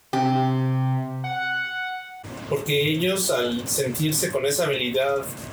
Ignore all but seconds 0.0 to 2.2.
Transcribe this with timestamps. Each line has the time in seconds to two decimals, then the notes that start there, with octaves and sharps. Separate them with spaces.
0.13 C3 G4
1.24 F#5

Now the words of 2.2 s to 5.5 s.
porque ellos al sentirse con esa habilidad,